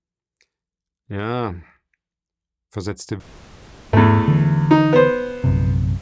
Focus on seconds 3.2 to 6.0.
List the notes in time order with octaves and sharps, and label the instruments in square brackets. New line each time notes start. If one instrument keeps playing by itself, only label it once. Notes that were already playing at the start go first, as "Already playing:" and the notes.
[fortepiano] E2 A3 [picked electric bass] G#2
[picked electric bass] D3 E3
[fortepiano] D#4
B3 C5
[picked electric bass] A#1 F#2 C3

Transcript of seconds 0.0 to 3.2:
Ja, versetzte